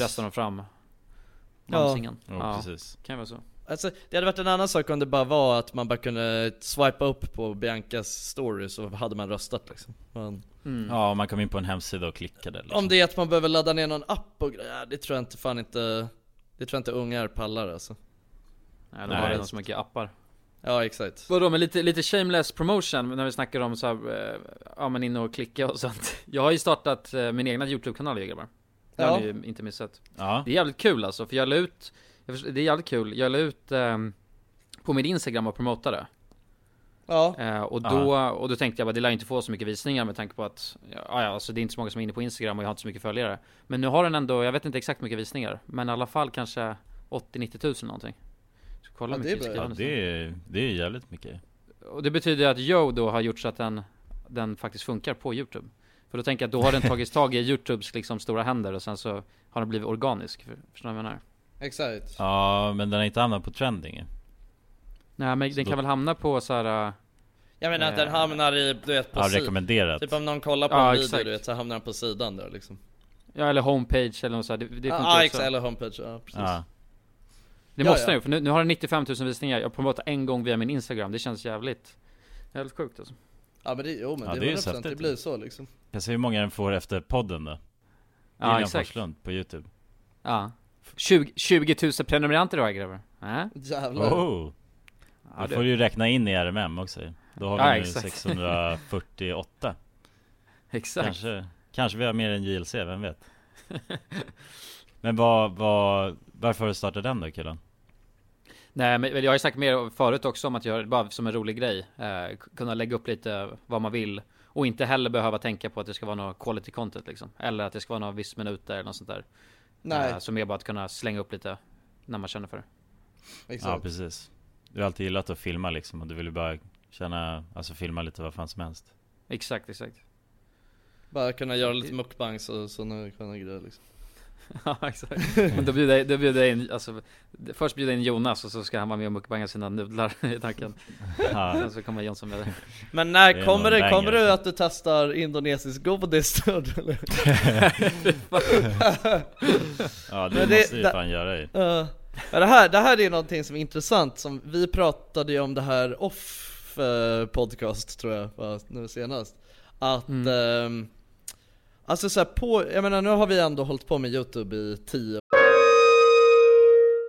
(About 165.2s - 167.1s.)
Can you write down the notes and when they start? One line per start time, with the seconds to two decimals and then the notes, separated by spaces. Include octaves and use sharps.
165.33 A#4 C5 C#5 D#6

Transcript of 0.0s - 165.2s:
röstar de fram Ja. Mamsingen. Jo, Ja, precis kan ju vara så. Alltså, det hade varit en annan sak om det bara var att man bara kunde swipa upp på Biancas story så hade man röstat liksom. Men, Mm. Ja, man kom in på en hemsida och klickade liksom. Om det är att man behöver ladda ner någon app och grejer, det tror jag inte fan inte Det tror jag inte ungar pallar alltså Nej, de har redan så mycket appar. Ja exakt Vadå, men lite, lite shameless promotion när vi snackar om så här, eh, ja men in och klicka och sånt. Jag har ju startat eh, min egna YouTube-kanal ju grabbar. Det har Ja. ni ju inte missat. Ja, Det är jävligt kul alltså, för jag la ut, jag förs- det är jävligt kul, jag la ut ehm, på min Instagram och promotade. Ja, Eh, och, då, och då tänkte jag bara, det lär inte få så mycket visningar med tanke på att, ja, ja alltså det är inte så många som är inne på Instagram och jag har inte så mycket följare. Men nu har den ändå, jag vet inte exakt hur mycket visningar, men i alla fall kanske 80-90 tusen någonting. Så kolla Ja, det är mycket vi ja det, är, det är jävligt mycket Och det betyder att Joe då har gjort så att den, den faktiskt funkar på YouTube. För då tänker jag att då har den tagits tag i YouTubes liksom stora händer och sen så har den blivit organisk. För, förstår du vad jag menar? Exakt Ja, men den har inte hamnat på trending. Nej men den då- kan väl hamna på så här. äh, Jag menar att den Eh, hamnar i, du vet på Ja, sidan rekommenderat Typ om någon kollar på Ja, en video exakt. du vet så hamnar den på sidan där liksom Ja eller homepage eller något så här. Det, det funkar Ja exakt, eller homepage, ja precis Ja, Det Ja, måste ja. den ju, för nu, nu har den 95 000 visningar. Jag promotar en gång via min Instagram. Det känns jävligt, jävligt sjukt alltså. Ja men det, jo men Ja, det det är är ju 100% det blir så liksom jag ser hur många den får efter podden då Ja William exakt. Forslund på youtube Ja. 20, 20 000 prenumeranter då grabbar. Äh? Jävlar Oh! Ja, det- får du ju räkna in i RMM också. Då har vi Ja, nu exakt. 648 Exakt. Kanske, kanske vi har mer än JLC, vem vet? Men vad, vad, varför har du startat den då killen? Nej men jag har ju sagt mer förut också om att göra det bara som en rolig grej. Eh, kunna lägga upp lite vad man vill. Och inte heller behöva tänka på att det ska vara något quality content liksom. Eller att det ska vara några viss minuter eller något sånt där. Nej, Eh, så mer bara att kunna slänga upp lite när man känner för det. Ja exakt precis. Du har alltid gillat att filma liksom och du vill ju bara känna, alltså filma lite vad fan som helst. Exakt, exakt. Bara kunna göra lite mukbangs och sådana sköna grejer liksom ja exakt. Men då bjuder jag, då bjuder jag in, alltså, först bjuder jag in Jonas och så ska han vara med och mukbanga sina nudlar i tanken. ja, Sen så kommer Jonsson med det. Men när Det kommer det, kommer det att du testar indonesisk godis då, eller? ja det, Men det- måste du det- fan göra ju Uh, det här, det här är någonting som är intressant, som vi pratade ju om det här off eh, podcast tror jag, nu senast Att, ehm, alltså så på, jag menar nu har vi ändå hållit på med youtube i tio